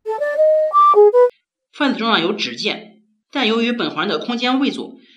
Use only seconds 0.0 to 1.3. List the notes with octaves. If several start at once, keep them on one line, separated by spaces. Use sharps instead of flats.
A4
D5
D#5
D6
G#4
B4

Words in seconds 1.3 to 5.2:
分子中呢有酯键，但由于苯环的空间未走，